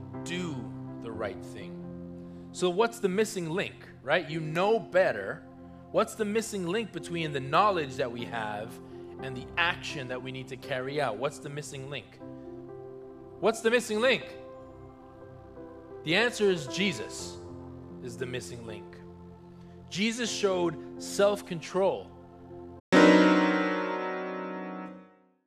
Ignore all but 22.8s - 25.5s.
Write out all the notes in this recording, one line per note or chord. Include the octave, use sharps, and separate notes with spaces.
F#3 C4 D4 D#4 A#4 B4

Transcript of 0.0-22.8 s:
do the right thing. So, what's the missing link, right? You know better. What's the missing link between the knowledge that we have and the action that we need to carry out. What's the missing link? What's the missing link? The answer is Jesus is the missing link. Jesus showed self control